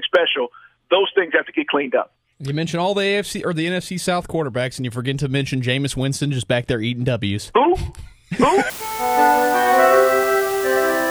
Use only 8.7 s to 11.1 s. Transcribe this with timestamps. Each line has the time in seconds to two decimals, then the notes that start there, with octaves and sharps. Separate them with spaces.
8.80 A4
8.99 B3
9.17 D4 A5
9.35 B3
9.53 F#4 G5
9.66 F#5
9.72 C4
9.78 E5
9.91 G4
10.09 G4
10.27 G4
10.45 G4
10.64 C4 D5
10.76 E5
10.82 E4
10.88 D5